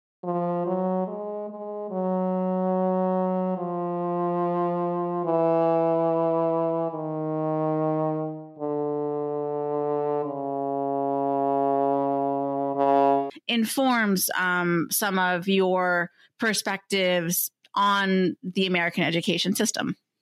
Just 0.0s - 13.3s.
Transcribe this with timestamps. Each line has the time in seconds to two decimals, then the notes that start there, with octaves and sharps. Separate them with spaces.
0.24 F3
0.66 F#3
1.07 G#3
1.49 G#3
1.91 F#3
3.58 F3
5.25 E3
6.92 D#3
8.59 D3
10.25 C#3
12.75 C#3